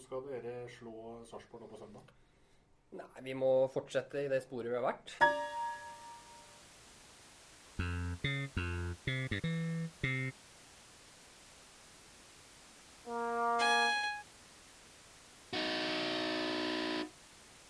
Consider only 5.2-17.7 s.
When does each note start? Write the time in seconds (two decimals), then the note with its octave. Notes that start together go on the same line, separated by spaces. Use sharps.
5.21 D5 A#5 G#6
7.79 F2
8.24 C#3
8.57 F2
9.07 C3
9.31 G2
9.44 E3
10.03 C3
13.07 A#3
13.59 G#5
15.53 D#4 F#4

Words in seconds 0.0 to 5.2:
skal dere slå Sarpsborg nå på søndag? Nei, Vi må fortsette i det sporet vi har vært.